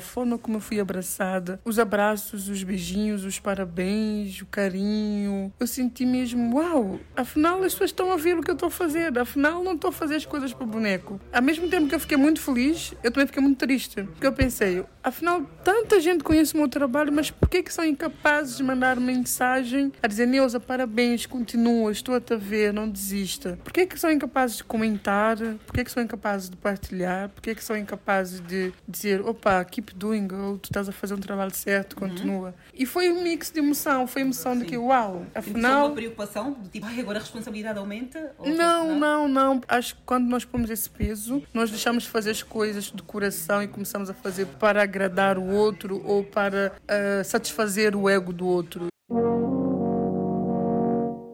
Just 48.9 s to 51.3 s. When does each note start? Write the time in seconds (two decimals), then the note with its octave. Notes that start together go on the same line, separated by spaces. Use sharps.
49.11 F#1 F#2 D#3 F#3 A#3
49.44 C4
49.77 A#3
50.10 A#3
50.43 A#3